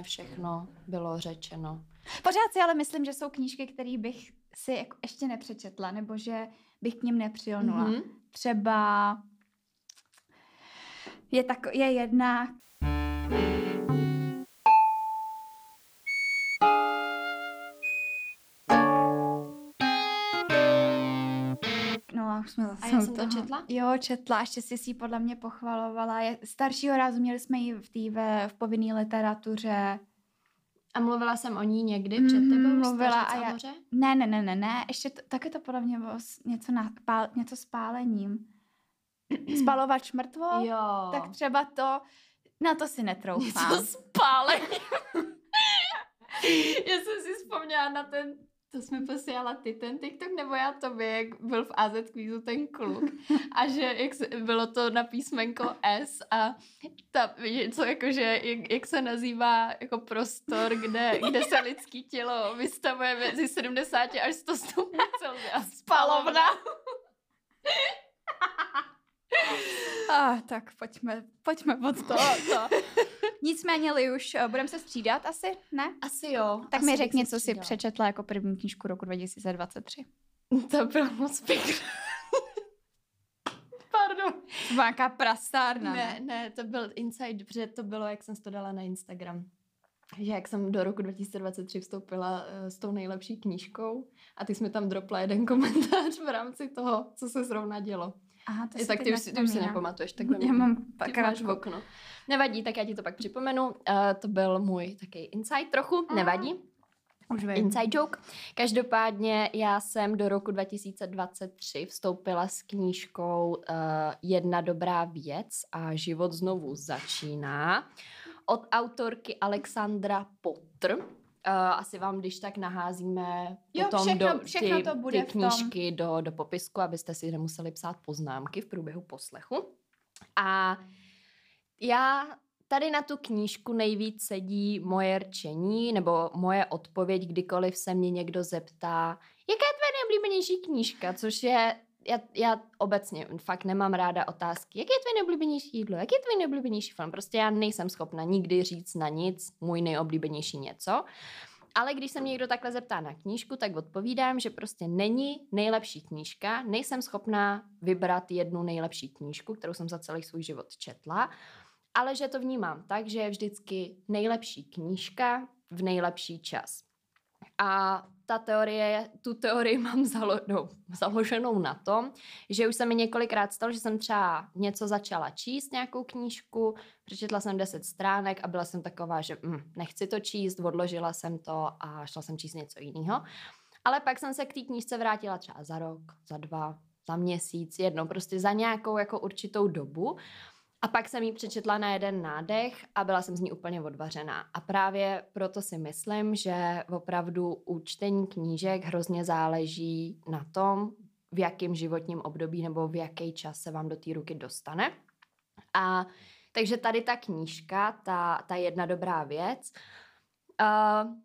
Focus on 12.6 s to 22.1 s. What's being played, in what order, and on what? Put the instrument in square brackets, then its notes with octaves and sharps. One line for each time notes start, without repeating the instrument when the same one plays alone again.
[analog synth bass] D2 [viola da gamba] D3
[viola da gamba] D3 F#3 G3 [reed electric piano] B3 G#4 A4
[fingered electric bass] D3 [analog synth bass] C4 [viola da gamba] F#4
[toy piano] A5
[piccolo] C#7
[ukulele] D4 G#4 [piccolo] F5
[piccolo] D#7
[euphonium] D3 [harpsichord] A#3 G#4 [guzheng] D4 C#5 D5 [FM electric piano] G#5
[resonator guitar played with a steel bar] C4 G5 [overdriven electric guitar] G#4
[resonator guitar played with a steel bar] F4
[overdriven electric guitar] C3 [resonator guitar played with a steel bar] D#4 A4 D5
[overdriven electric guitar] A3 A#3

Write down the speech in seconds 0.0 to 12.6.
všechno bylo řečeno. Pořád si ale myslím, že jsou knížky, které bych si jako ještě nepřečetla, nebo že bych k ním nepřilnula. Mm-hmm. Třeba je, tak, je jedna,